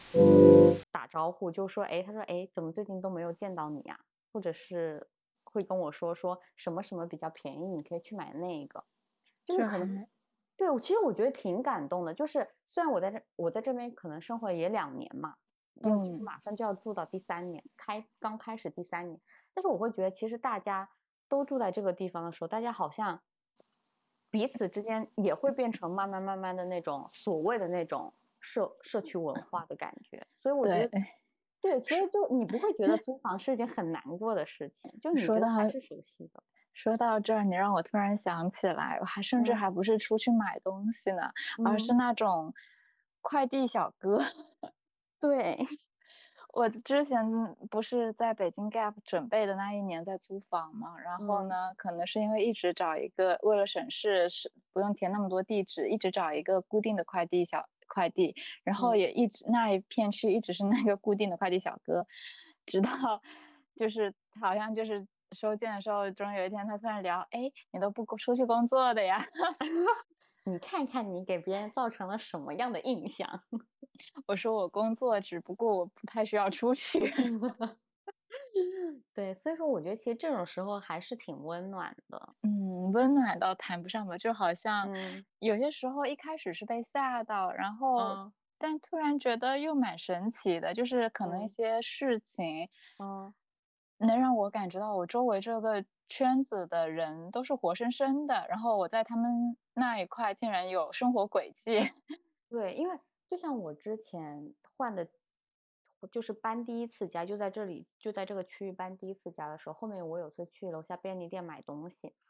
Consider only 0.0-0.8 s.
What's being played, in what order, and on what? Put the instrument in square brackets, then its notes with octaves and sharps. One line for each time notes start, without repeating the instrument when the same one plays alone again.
[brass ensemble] G1 G2 F3 B4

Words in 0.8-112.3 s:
打招呼就说，哎，他说，哎，怎么最近都没有见到你呀？或者是会跟我说说什么什么比较便宜，你可以去买那个。就是可能，对我其实我觉得挺感动的。就是虽然我在这，我在这边可能生活也两年嘛，嗯，就是马上就要住到第三年，开刚开始第三年，但是我会觉得，其实大家都住在这个地方的时候，大家好像彼此之间也会变成慢慢慢慢的那种所谓的那种。社社区文化的感觉，所以我觉得，对，其实就你不会觉得租房是一件很难过的事情，就你觉得还是熟悉的。说到这儿，你让我突然想起来，我还甚至还不是出去买东西呢，而是那种快递小哥。对。我之前 不是在北京 Gap 准备的那一年在租房嘛，然后呢，可能是因为一直找一个为了省事，是不用填那么多地址，一直找一个固定的快递小快递，然后也一直那一片区一直是那个固定的快递小哥，直到就是好像就是收件的时候，终于有一天他突然聊，哎，你都不出去工作的呀？你看看你给别人造成了什么样的印象？我说我工作，只不过我不太需要出去。对，所以说我觉得其实这种时候还是挺温暖的。嗯，温暖倒谈不上吧，就好像有些时候一开始是被吓到，然后但突然觉得又蛮神奇的，就是可能一些事情，嗯，能让我感觉到我周围这个圈子的人都是活生生的，然后我在他们那一块竟然有生活轨迹。对，因为。就像我之前换的，就是搬第一次家，就在这里，就在这个区域搬第一次家的时候，后面我有次去楼下便利店买东西，